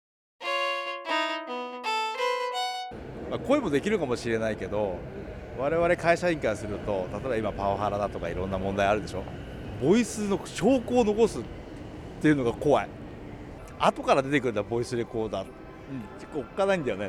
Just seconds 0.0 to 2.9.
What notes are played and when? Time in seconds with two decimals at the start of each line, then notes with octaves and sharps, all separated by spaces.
0.41 F4 C#5
1.05 D#4 E4
1.47 B3
1.84 A4
2.16 B4 C5
2.53 F#5